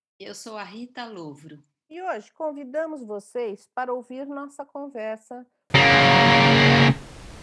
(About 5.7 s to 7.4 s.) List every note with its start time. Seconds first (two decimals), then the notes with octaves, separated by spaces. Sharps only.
5.75 C#3 A#3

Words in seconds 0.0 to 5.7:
Eu sou a Rita Louvro. E hoje convidamos vocês para ouvir nossa conversa